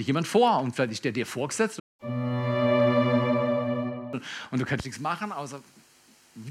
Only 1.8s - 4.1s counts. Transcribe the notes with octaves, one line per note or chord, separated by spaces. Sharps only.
B2 D5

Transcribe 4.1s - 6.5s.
und, und du kannst nichts machen, außer wie